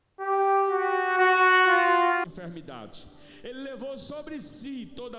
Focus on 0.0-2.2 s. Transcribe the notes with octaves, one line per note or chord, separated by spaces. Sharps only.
G4
F#4
F#4
F4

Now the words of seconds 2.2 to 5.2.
enfermidade. Ele levou sobre si toda